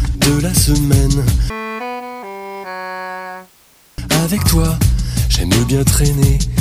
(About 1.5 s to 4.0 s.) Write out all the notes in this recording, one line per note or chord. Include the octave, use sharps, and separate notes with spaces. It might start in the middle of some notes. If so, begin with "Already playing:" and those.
Already playing: A3
B3
B3
G3
F#3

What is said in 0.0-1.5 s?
de la semaine,